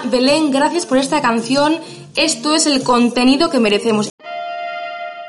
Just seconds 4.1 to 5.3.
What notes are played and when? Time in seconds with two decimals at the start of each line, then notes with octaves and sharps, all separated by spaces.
4.22 D#5 F5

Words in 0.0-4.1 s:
Belén, gracias por esta canción. Esto es el contenido que merecemos.